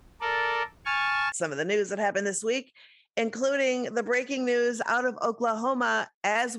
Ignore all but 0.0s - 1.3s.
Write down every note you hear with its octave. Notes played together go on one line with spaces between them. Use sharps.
A4 A#4 D5
G#5 A5 C#6 F6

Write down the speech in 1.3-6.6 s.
some of the news that happened this week, including the breaking news out of Oklahoma as